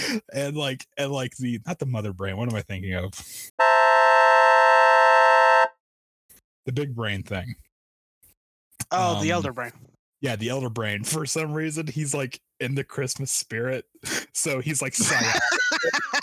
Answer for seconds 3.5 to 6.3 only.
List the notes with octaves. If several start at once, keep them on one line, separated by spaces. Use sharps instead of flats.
C5 E5 A5 A#5